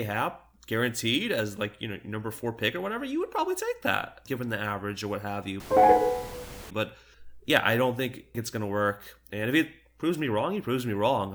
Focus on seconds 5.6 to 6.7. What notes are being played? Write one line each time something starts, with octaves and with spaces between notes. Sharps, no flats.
C5
F#5
G#5
B4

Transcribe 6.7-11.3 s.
But yeah, I don't think it's going to work. And if he proves me wrong, he proves me wrong.